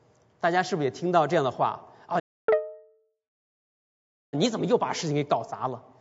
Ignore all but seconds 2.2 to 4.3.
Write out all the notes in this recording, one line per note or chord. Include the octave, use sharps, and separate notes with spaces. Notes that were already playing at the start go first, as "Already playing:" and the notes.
A4 D#5